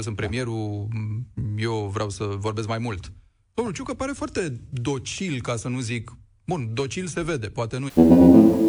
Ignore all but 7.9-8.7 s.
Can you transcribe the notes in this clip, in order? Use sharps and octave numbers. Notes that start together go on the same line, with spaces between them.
E2
F2
F2
A2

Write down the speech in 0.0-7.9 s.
sunt da. premierul, da. eu vreau să vorbesc mai mult. Domnul Ciucă pare foarte docil, ca să nu zic... Bun, docil se vede, poate nu